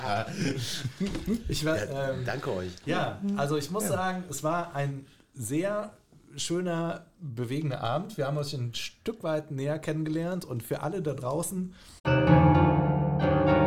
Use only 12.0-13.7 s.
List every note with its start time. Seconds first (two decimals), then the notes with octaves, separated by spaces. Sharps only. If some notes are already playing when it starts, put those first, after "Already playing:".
12.05 D#1 D#2 C3 D6 F#6 E7
12.27 F1 D2 E3 B3 E4 G#5
12.54 F#1 F4
13.19 G#1 D#2 D4 G5
13.47 G3 B3 F#4 A#4 C#5 F5